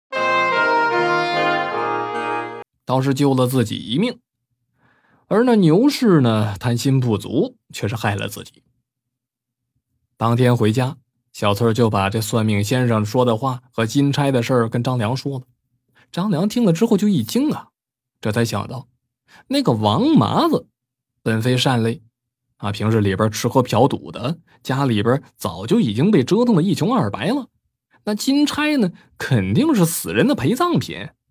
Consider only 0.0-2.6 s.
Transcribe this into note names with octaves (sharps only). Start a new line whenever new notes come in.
A#2 F3 G#3 C4 C5
C3 G#3 D#4 A#4
D#3 A#3 D#4 F4
G#2 D#3 C4 D#4
A#2 A#3 D#4 G#4
A#2 A#3 D#4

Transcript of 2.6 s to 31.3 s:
倒是救了自己一命。而那牛氏呢，贪心不足，却是害了自己。当天回家，小翠就把这算命先生说的话和金钗的事跟张良说了。张良听了之后就一惊啊，这才想到，那个王麻子本非善类，啊，平日里边吃喝嫖赌的，家里边早就已经被折腾的一穷二白了。那金钗呢，肯定是死人的陪葬品，